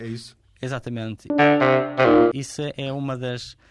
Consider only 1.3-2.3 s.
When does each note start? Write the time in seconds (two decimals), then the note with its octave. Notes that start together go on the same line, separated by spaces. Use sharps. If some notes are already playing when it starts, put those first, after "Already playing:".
Already playing: D4
1.39 D3
1.61 C3
1.98 C3
2.05 A#2 D#4
2.14 F4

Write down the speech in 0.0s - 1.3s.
É isso? Exatamente.